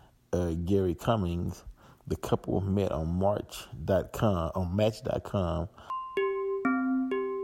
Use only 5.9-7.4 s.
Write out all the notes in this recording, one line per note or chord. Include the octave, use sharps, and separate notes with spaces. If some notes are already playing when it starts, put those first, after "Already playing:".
Already playing: C6
G4
C4
G4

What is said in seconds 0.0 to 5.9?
uh, Gary Cummings, the couple met on March.com, on Match.com,